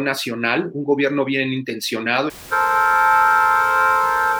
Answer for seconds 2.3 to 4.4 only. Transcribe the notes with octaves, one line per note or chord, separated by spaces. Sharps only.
A4 A#4 C5